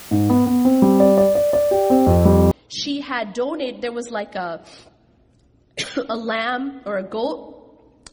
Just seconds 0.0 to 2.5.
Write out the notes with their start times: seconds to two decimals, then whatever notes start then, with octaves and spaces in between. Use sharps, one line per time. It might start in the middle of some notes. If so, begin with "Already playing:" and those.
0.11 G#2
0.30 B3
0.46 B3
0.65 C4
0.82 G3
1.00 D5
1.18 D5
1.35 D5
1.53 D5
1.71 G4
1.90 C4
2.07 F2
2.25 G3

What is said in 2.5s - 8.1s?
she had donated, there was like a, a lamb or a goat.